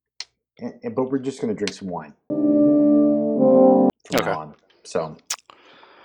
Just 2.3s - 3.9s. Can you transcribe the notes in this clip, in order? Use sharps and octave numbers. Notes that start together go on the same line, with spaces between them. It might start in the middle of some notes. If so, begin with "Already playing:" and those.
Already playing: C3 D#3 A3 D4
D3 A3
D3 G3 A#3 C4